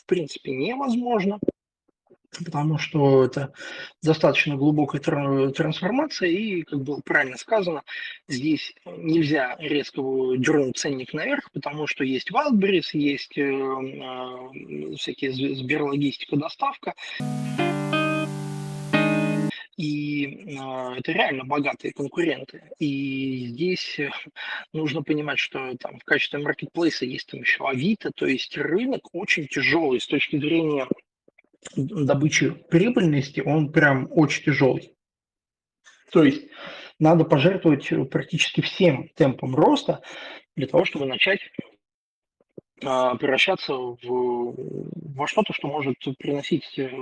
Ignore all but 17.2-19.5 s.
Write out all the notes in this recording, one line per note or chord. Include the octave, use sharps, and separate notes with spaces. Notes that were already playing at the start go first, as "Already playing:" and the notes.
Already playing: D3 G#3 B3
D3 G3 D4 F4
D#4
D#3 G#3 D4 D#4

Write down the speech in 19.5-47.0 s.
и э, это реально богатые конкуренты. И здесь нужно понимать, что там в качестве маркетплейса есть там еще Авито, то есть рынок очень тяжелый с точки зрения добычи прибыльности, он прям очень тяжелый. То есть надо пожертвовать практически всем темпом роста для того, чтобы начать а, превращаться в, во что-то, что может приносить